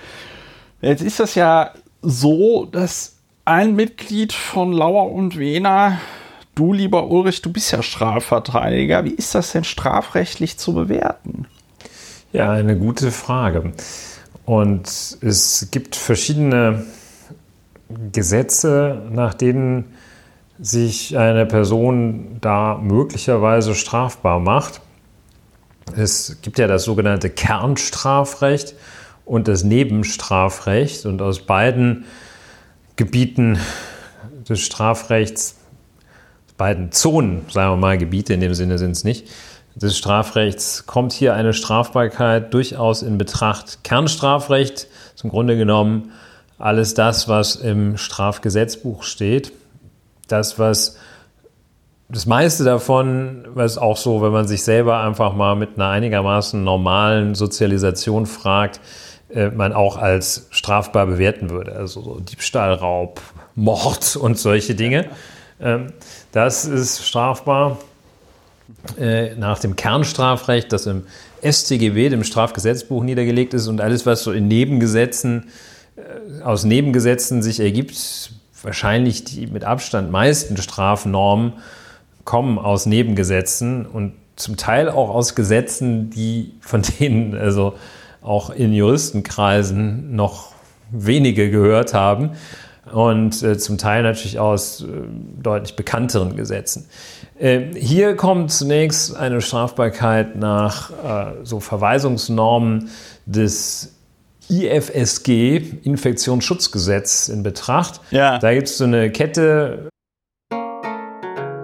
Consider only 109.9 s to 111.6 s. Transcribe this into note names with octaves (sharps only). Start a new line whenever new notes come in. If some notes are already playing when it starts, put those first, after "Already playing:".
A#3 C#4
A3 A4 A#4 D#5
F#3
C#3 E3